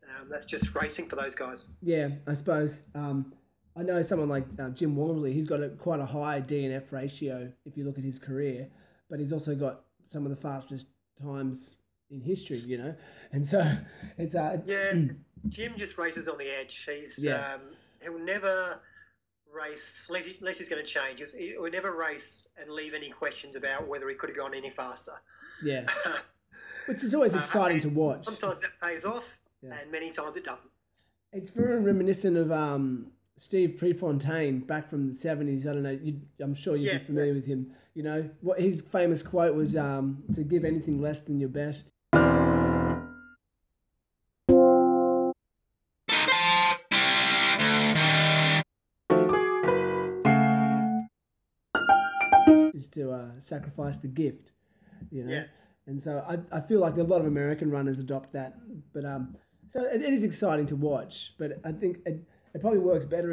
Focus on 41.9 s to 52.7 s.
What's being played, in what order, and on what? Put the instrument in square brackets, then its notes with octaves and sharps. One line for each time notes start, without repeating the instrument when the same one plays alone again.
[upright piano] E1 E3 C4 D5 F6
[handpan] C4 F4
[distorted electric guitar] D#4 A4
C5 A5
G3 E4
D2
D#3 G3
[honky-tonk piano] D#3 F3 A3 [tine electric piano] F#4
[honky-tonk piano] G#4 D6
F#1 B4
[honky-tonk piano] C#3 C7 [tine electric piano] A3 F#5
[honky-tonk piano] F6
G5
D7
G5
D#4